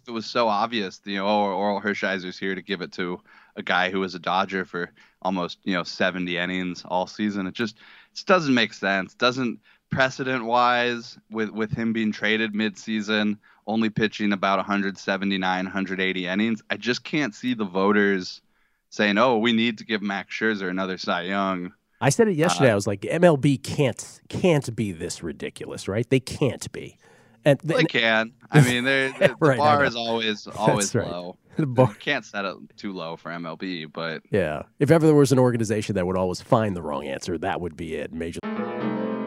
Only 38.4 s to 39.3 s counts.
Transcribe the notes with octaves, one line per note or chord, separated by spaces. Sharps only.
G#3 A3 A4
A#2 G#3 B4
C3 G3 A3 D#4 C#5
C5